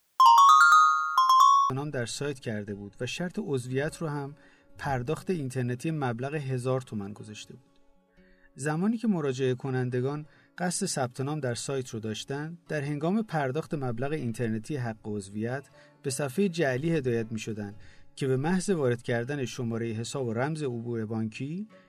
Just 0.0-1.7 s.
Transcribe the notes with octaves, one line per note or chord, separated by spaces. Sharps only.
C6
A#5
C#6
D#6
F6
D#6
C6
C6
C#6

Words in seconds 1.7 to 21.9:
نام در سایت کرده بود و شرط عضویت رو هم پرداخت اینترنتی مبلغ هزار تومن گذاشته بود. زمانی که مراجعه کنندگان قصد ثبت نام در سایت رو داشتن در هنگام پرداخت مبلغ اینترنتی حق عضویت به صفحه جعلی هدایت می شدن که به محض وارد کردن شماره حساب و رمز عبور بانکی